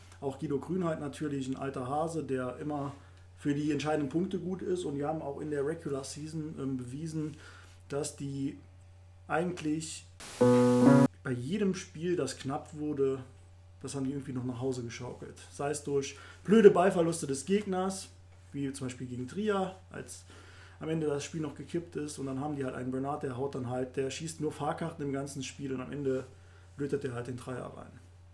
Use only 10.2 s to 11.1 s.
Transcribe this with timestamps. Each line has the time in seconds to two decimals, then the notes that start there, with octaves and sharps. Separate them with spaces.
10.41 B2 B3
10.82 B3
10.86 C#3 C#4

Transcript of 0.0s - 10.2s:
Auch Guido Grünheit natürlich ein alter Hase, der immer für die entscheidenden Punkte gut ist. Und die haben auch in der Regular Season ähm, bewiesen, dass die eigentlich